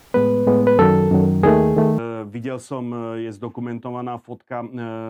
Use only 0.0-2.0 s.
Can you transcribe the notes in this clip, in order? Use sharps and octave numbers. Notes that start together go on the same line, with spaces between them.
A2 G#3 B3 B4
A2 G#3 B3
B4
F#2 D#3 F#3 A4
F#2 D#3 F#3
D#2 D#3 A3 G#4
D#3 A3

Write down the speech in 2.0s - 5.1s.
videl som, e, je zdokumentovaná fotka e,